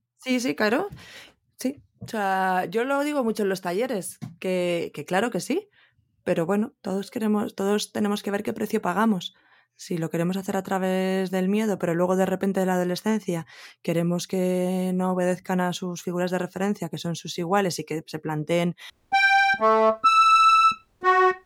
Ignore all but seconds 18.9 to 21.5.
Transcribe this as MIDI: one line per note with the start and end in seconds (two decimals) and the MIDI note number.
19.13 19.53 79
19.60 19.89 57
20.04 20.71 88
21.03 21.30 66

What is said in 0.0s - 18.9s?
Sí, sí, claro. Sí. O sea, yo lo digo mucho en los talleres, que, que claro que sí, pero bueno, todos queremos, todos tenemos que ver qué precio pagamos. Si lo queremos hacer a través del miedo, pero luego de repente de la adolescencia queremos que no obedezcan a sus figuras de referencia, que son sus iguales, y que se planteen